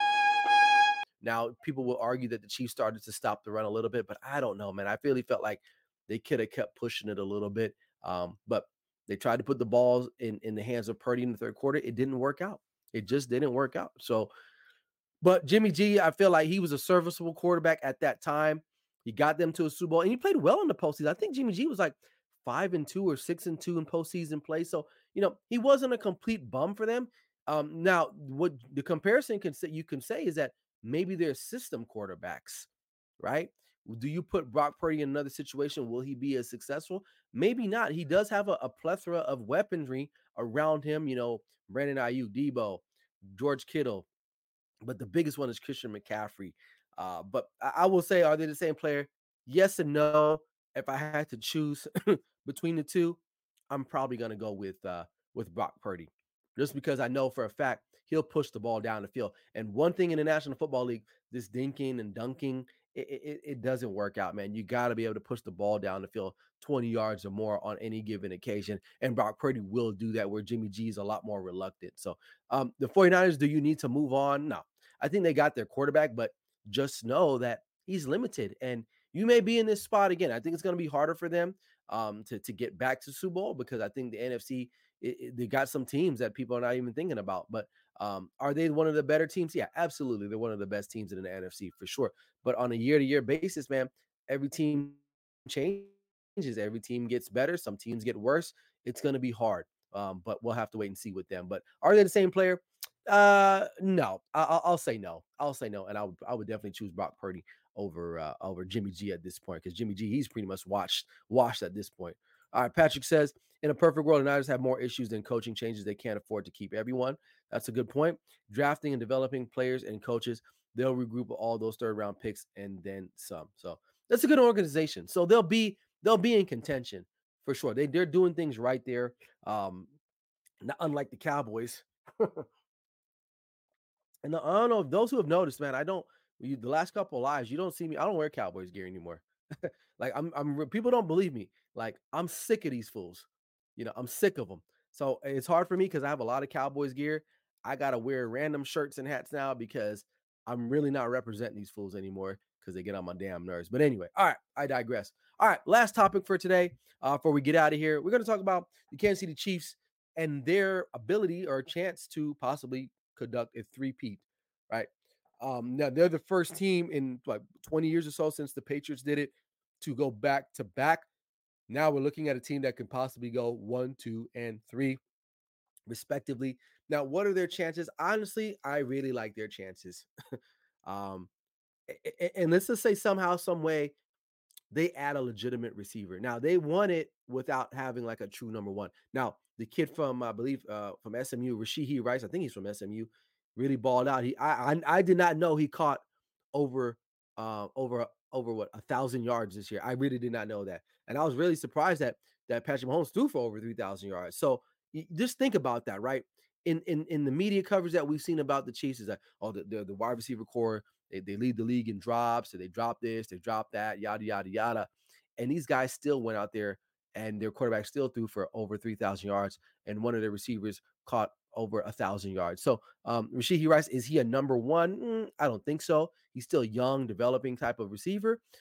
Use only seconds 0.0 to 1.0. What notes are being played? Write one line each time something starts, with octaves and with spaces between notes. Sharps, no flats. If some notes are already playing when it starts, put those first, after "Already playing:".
Already playing: G#5
G#5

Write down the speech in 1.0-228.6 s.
Now, people will argue that the Chiefs started to stop the run a little bit, but I don't know, man. I really felt like they could have kept pushing it a little bit. Um, but They tried to put the balls in in the hands of Purdy in the third quarter. It didn't work out. It just didn't work out. So, but Jimmy G, I feel like he was a serviceable quarterback at that time. He got them to a Super Bowl and he played well in the postseason. I think Jimmy G was like five and two or six and two in postseason play. So, you know, he wasn't a complete bum for them. Um, now, what the comparison can say you can say is that maybe they're system quarterbacks, right? Do you put Brock Purdy in another situation? Will he be as successful? Maybe not. He does have a, a plethora of weaponry around him. You know, Brandon Aiyuk, Deebo, George Kittle, but the biggest one is Christian McCaffrey. Uh, but I, I will say, are they the same player? Yes and no. If I had to choose between the two, I'm probably going to go with uh, with Brock Purdy just because I know for a fact he'll push the ball down the field. And one thing in the National Football League, this dinking and dunking, it, it, it doesn't work out, man. You got to be able to push the ball down the field 20 yards or more on any given occasion. And Brock Purdy will do that where Jimmy G is a lot more reluctant. So um, the 49ers, do you need to move on? No. I think they got their quarterback, but just know that he's limited. And you may be in this spot again. I think it's going to be harder for them um, to, to get back to Super Bowl because I think the NFC it, it, they got some teams that people are not even thinking about. But um, are they one of the better teams? Yeah, absolutely. They're one of the best teams in the NFC for sure. But on a year to year basis, man, every team changes. Every team gets better. Some teams get worse. It's going to be hard. Um, but we'll have to wait and see with them. But are they the same player? Uh, no. I- will say no. I'll say no, and I would I would definitely choose Brock Purdy over uh, over Jimmy G at this point because Jimmy G he's pretty much watched washed at this point. All right, Patrick says, in a perfect world, the Niners have more issues than coaching changes. They can't afford to keep everyone. That's a good point. Drafting and developing players and coaches, they'll regroup all those third round picks and then some. So that's a good organization. So they'll be they'll be in contention for sure. They they're doing things right there. Um, not unlike the Cowboys. and the, I don't know those who have noticed, man. I don't. You, the last couple lives, you don't see me. I don't wear Cowboys gear anymore. like I'm, I'm people don't believe me. Like I'm sick of these fools. You know, I'm sick of them. So it's hard for me because I have a lot of Cowboys gear. I gotta wear random shirts and hats now because I'm really not representing these fools anymore because they get on my damn nerves. But anyway, all right, I digress. All right, last topic for today. Uh, before we get out of here, we're gonna talk about the Kansas City Chiefs and their ability or chance to possibly conduct a three-peat, right? Um, now they're the first team in like 20 years or so since the Patriots did it to go back to back. Now we're looking at a team that can possibly go one, two, and three, respectively. Now, what are their chances? Honestly, I really like their chances. um, and let's just say somehow, some way, they add a legitimate receiver. Now they won it without having like a true number one. Now the kid from I believe uh, from SMU, Rashee Rice, I think he's from SMU really balled out. He I I, I did not know he caught over uh, over over what a thousand yards this year. I really did not know that, and I was really surprised that that Patrick Mahomes threw for over three thousand yards. So just think about that, right? In in in the media coverage that we've seen about the Chiefs is that oh the the, the wide receiver core they, they lead the league in drops, so they drop this, they drop that, yada yada yada, and these guys still went out there and their quarterback still threw for over three thousand yards, and one of their receivers caught over a thousand yards. So um Rashee Rice, is he a number one? Mm, I don't think so. He's still young, developing type of receiver.